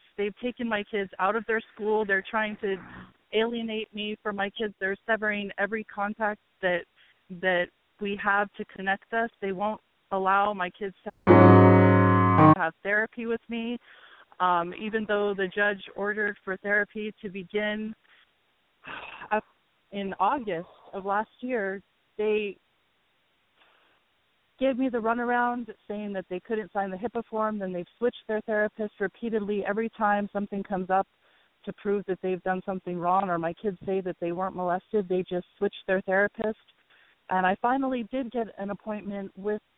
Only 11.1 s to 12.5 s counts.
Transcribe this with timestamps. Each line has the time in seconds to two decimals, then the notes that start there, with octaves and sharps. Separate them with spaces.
11.27 G#2 F#3 C#4
12.38 D#3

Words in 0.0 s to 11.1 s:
They've taken my kids out of their school. They're trying to alienate me from my kids. They're severing every contact that that we have to connect us. They won't allow my kids to